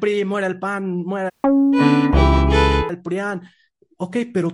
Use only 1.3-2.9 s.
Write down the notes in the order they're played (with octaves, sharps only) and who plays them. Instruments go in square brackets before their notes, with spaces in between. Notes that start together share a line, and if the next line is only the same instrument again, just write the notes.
[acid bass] C#4
[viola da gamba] D3 B3 B4
[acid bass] C#2 [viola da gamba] E3 E4 G4
[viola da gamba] G#4 A4 B4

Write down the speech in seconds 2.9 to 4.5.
el PRIAN, ok, pero